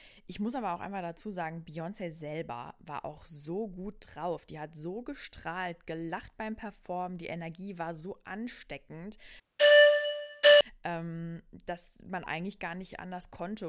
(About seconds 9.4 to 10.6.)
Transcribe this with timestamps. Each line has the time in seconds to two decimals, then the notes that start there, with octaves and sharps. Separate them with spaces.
9.60 D5
10.44 D5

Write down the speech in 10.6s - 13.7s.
ähm, dass man eigentlich gar nicht anders konnte.